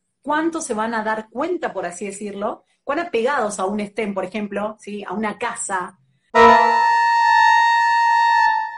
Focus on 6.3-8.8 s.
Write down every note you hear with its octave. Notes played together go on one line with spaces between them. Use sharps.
A#3 A#4 B4 E5 A#5
A5 A#5